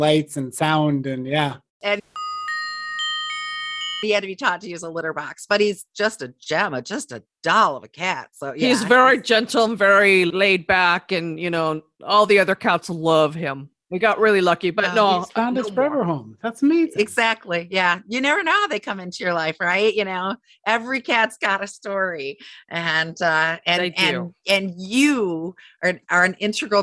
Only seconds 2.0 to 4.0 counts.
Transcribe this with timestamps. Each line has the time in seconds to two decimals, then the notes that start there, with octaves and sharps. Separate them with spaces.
2.16 D#6
2.48 A#6
2.99 G7
3.30 C#7
3.81 F#7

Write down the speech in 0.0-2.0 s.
lights and sound and yeah. And